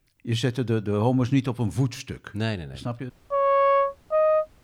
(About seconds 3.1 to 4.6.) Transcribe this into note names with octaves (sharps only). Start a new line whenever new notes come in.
C#5
D#5